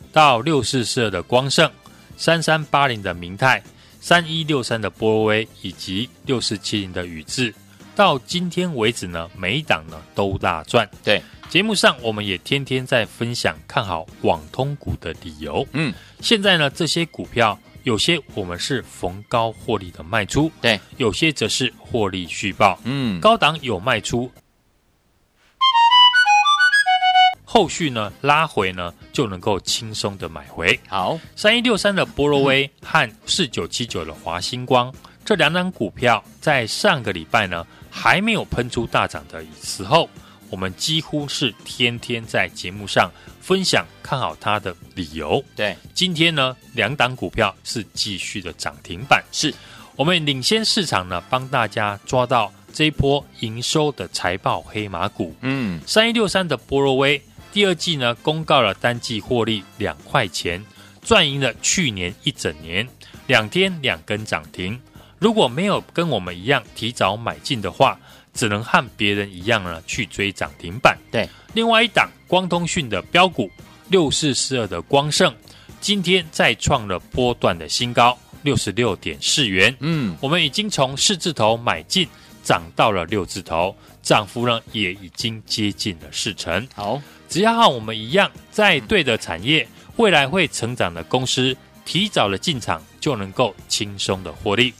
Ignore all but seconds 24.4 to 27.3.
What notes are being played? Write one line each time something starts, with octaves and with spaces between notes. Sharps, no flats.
C6
A#5
B5
F#6
G#5
D6
F#6
G#6
F#5
F#5
F#5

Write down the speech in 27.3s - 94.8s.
后续呢，拉回呢就能够轻松的买回。好，三一六三的波罗威和四九七九的华星光这两档股票，在上个礼拜呢还没有喷出大涨的时候，我们几乎是天天在节目上分享看好它的理由。对，今天呢两档股票是继续的涨停板，是我们领先市场呢，帮大家抓到这一波营收的财报黑马股。嗯，三一六三的波若威。第二季呢，公告了单季获利两块钱，赚赢了去年一整年，两天两根涨停。如果没有跟我们一样提早买进的话，只能和别人一样呢去追涨停板。对，另外一档光通讯的标股六四四二的光盛，今天再创了波段的新高，六十六点四元。嗯，我们已经从四字头买进，涨到了六字头，涨幅呢也已经接近了四成。好。只要和我们一样，在对的产业，未来会成长的公司，提早的进场，就能够轻松的获利。